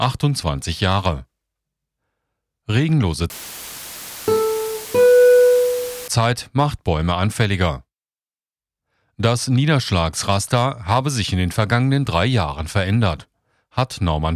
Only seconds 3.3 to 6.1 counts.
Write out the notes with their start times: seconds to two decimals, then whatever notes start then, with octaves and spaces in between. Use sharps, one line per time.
4.28 A4
4.94 B4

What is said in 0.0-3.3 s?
28 Jahre. Regenlose